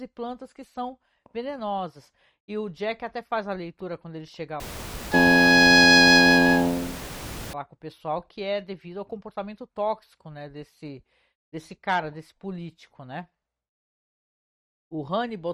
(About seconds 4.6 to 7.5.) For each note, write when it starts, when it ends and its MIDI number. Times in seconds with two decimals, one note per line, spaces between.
5.14 7.00 41
5.14 6.65 80